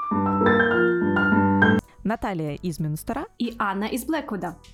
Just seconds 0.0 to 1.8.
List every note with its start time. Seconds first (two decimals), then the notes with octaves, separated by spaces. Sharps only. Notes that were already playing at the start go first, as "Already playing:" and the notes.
Already playing: D6
0.11 G2
0.26 E6
0.41 A#3
0.46 A6
0.59 G6
0.71 F3 F6
1.01 G2
1.16 F6
1.32 G2
1.62 A2 G6